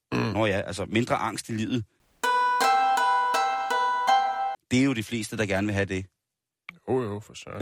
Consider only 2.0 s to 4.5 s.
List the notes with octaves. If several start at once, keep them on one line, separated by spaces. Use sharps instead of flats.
B4
E5 G5 C6
B4
E5 G5 C6
B4
E5 G5 C6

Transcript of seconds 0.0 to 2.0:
mm. nå ja, altså mindre angst i livet.